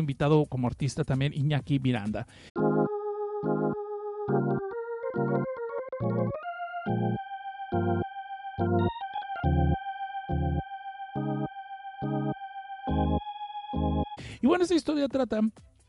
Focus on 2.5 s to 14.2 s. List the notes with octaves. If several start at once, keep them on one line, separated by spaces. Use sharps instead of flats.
D#3 G#3 C4 F4 G#4
D#3 G#3 C4 F4
C#3 G3 A#3 F4 G4
G4
A#4
C5
C#3 G3 A#3 F4 A#4
C#5
C5
A#4
C#5
C5
C5
A#2 F3 G#3 C#5
A#4
C5
C#5
D#5
F5
A#2 F3 G#3 G5
G2 F3 A#3 F4
G2 F3 A#3 F4
A#5
G5
G#5
G5
F5
D#2 C#3 F3 G5
D#2 C#3 F3
C#3 G#3 D#4
C#3 G#3 D#4
D#2 D#3 G#3 C4 G#5
D#2 D#3 G#3 C4